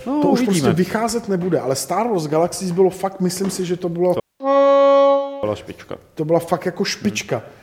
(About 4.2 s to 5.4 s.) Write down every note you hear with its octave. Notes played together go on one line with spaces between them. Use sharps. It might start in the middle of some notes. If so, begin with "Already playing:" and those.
C#4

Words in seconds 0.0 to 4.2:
No, to už uvidíme. prostě vycházet nebude, ale Star Wars Galaxies bylo fakt, myslím si, že to bylo, To